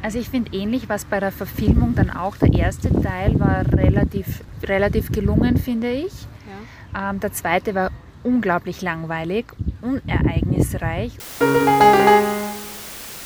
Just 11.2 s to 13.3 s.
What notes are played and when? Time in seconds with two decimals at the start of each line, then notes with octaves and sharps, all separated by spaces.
11.40 C#3 A#4
11.54 A#4
11.60 C#3
11.67 G#4
11.80 G#3 G#4
11.93 G4
12.00 G#3
12.07 G#4